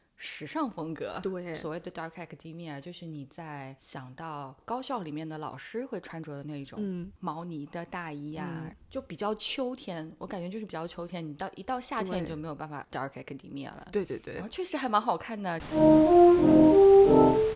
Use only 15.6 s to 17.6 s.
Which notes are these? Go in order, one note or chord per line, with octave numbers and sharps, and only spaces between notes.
D2 D3 F3 D#4
F4
D2 C3 F3 D#4
G4
F2 C3 D#3 G3 A4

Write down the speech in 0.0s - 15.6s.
时尚风格，对，所谓的 dark academia，就是你在想到高校里面的老师会穿着的那种毛呢的大衣呀，就比较秋天，我感觉就是比较秋天。你到一到夏天，你就没有办法 dark academia 了。对对对，然后确实还蛮好看的。